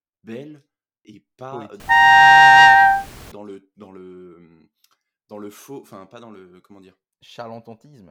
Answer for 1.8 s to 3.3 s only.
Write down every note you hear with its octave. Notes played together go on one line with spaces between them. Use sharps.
G5 A#5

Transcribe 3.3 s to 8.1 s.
dans le dans le dans le faux, enfin pas dans le comment dire. Charlantantisme.